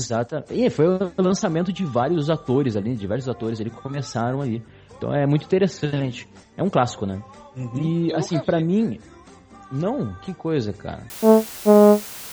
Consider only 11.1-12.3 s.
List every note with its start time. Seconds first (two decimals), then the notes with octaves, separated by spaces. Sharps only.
11.23 A3
11.66 G#3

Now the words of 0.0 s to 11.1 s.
Exata. E foi o lançamento de vários atores ali, diversos atores ali que começaram ali. Então é muito interessante. É um clássico, né? E assim, pra mim, não, que coisa, cara.